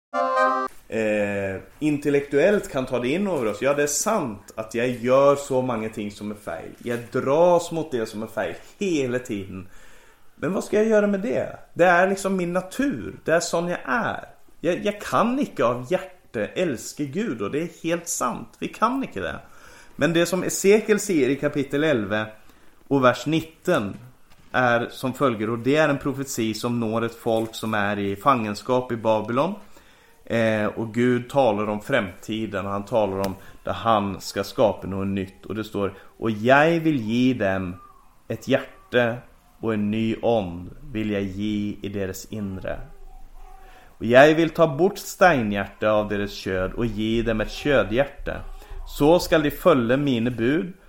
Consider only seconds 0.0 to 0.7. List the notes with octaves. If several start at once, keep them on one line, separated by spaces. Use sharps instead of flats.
C4 D5 F5
D#5 G5
G4